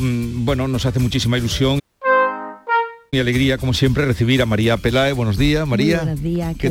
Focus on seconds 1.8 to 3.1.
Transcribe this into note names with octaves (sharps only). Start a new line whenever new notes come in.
G#3 C4 D#4 C5
A#4